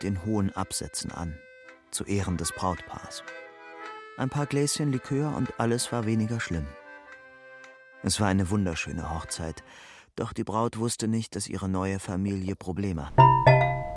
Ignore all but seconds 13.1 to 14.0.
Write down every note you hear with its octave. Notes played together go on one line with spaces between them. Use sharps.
C3 E4 B5
C3 D#5 F5 A5
F5